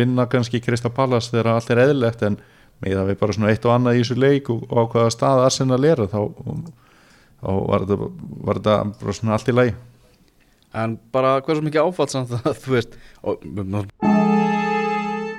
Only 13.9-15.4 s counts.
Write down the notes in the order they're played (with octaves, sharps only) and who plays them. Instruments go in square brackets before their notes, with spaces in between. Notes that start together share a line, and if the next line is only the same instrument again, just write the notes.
[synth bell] F3 G#3 [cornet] G#4 [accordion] A4 A5